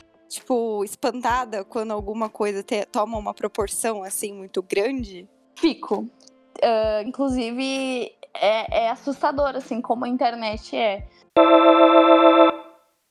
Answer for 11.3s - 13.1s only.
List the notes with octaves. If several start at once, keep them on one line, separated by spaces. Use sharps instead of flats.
E4 C5 D5 E5 A5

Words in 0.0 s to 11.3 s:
tipo, espantada quando alguma coisa te- toma uma proporção, assim, muito grande? Fico. Ah, inclusive, é, é assustador, assim, como a internet é.